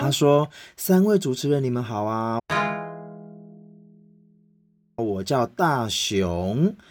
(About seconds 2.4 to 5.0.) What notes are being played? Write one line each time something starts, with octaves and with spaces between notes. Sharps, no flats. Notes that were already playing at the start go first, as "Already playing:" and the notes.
E3 G#3 F4